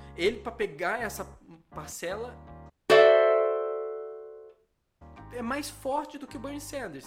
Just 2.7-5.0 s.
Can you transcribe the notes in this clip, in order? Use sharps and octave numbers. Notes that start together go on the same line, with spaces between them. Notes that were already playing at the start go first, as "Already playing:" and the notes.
F#4 A4 C5 D5 E5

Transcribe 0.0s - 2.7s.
ele, pra pegar essa parcela,